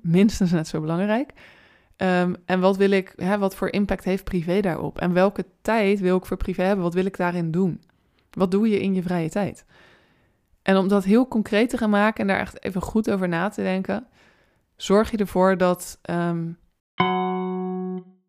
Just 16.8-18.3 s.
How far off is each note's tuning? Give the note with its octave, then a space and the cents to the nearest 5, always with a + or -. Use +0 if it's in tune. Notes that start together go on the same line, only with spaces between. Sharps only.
F#3 -5 F#5 +0 C6 -45